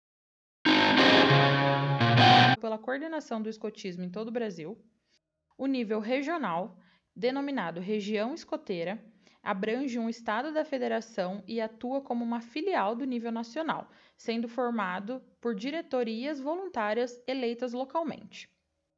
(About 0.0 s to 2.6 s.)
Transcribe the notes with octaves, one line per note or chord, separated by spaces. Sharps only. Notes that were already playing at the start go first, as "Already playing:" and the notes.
C4 D#4
C#4 F4 G4 G#4 C5 D#5
C#3
A#2
B2 C4 F4 B4 F#5 G5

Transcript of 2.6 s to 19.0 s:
pela coordenação do escotismo em todo o Brasil. O nível regional, denominado Região Escoteira, abrange um estado da federação e atua como uma filial do nível nacional, sendo formado por diretorias voluntárias eleitas localmente